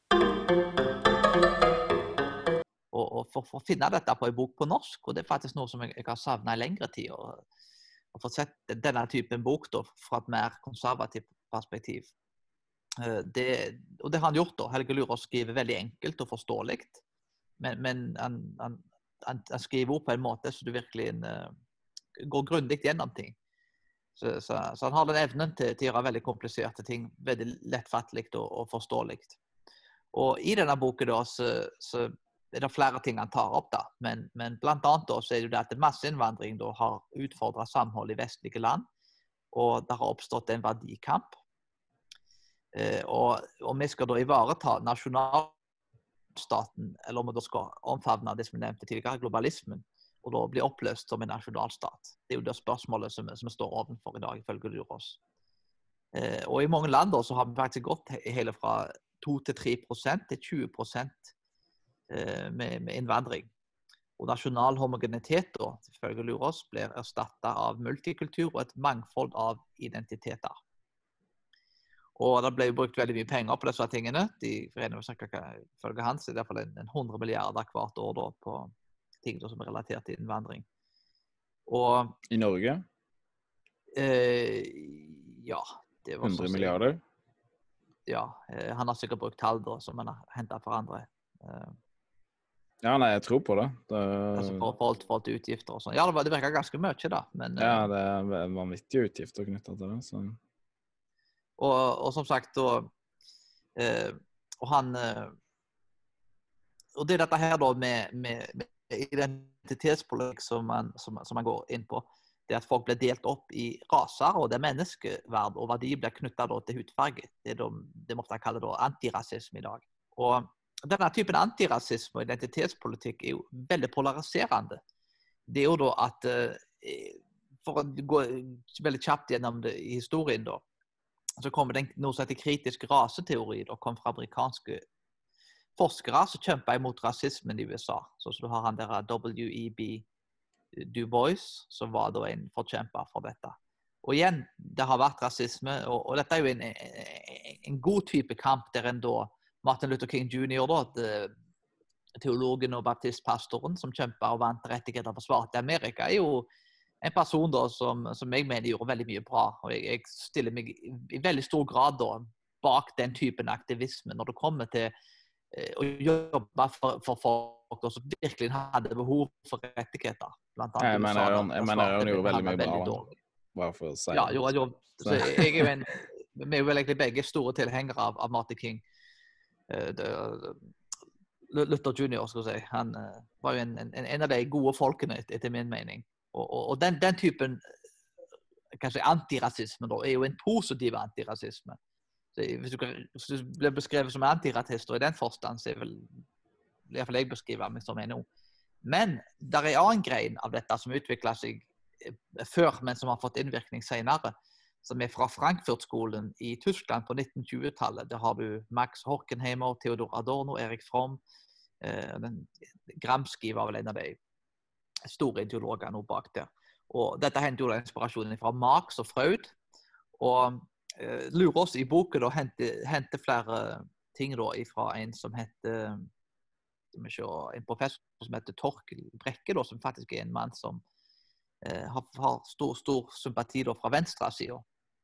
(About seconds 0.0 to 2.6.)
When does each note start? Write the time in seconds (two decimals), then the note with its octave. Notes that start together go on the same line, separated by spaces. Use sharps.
0.11 F4 G4
0.21 D#2
0.49 F3
0.78 C3
1.05 C3 G4 A4
1.24 C#5 D#5
1.34 F3
1.43 D5 E5
1.62 E3 D#5 F5
1.90 E2
2.18 C#3
2.47 E3